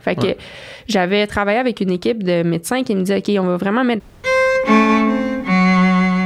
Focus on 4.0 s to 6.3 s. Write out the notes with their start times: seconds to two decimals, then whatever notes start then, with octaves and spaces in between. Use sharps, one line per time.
4.25 C5
4.67 A3 C#4
5.06 C4
5.44 F#3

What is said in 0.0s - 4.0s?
Fait que Ouais. j'avais travaillé avec une équipe de médecins qui me disaient, OK, on va vraiment mettre